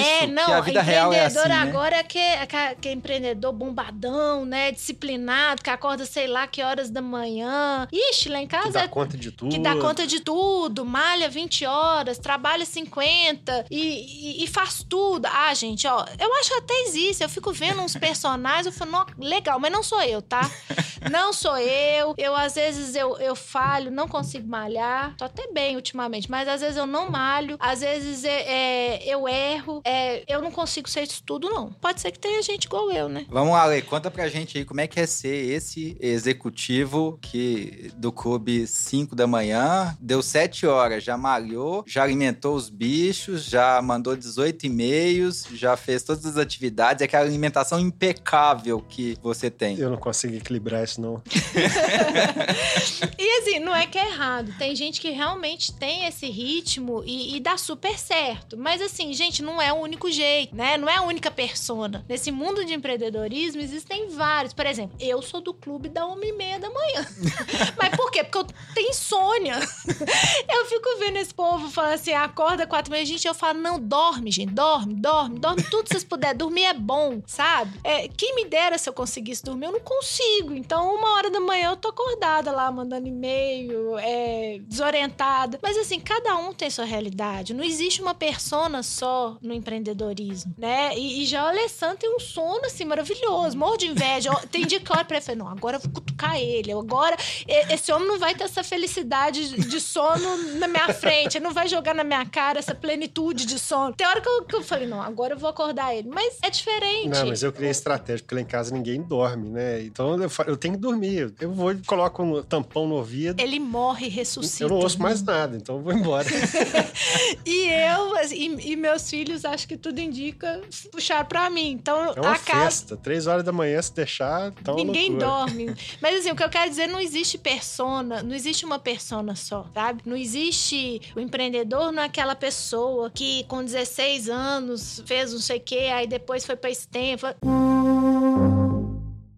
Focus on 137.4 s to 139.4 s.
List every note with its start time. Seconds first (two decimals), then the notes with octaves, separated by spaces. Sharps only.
137.43 C2 C4
138.36 G2
138.71 G#1